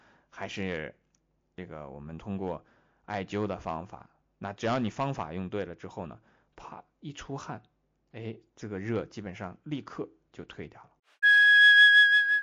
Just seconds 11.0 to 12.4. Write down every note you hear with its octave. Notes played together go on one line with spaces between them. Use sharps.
G#6